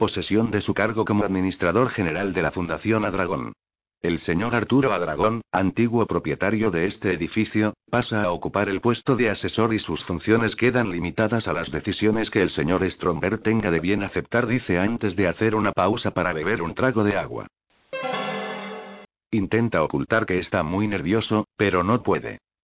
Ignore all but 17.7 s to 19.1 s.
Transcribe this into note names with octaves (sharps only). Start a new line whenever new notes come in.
C5
B3
G3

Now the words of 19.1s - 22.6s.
Intenta ocultar que está muy nervioso, pero no puede.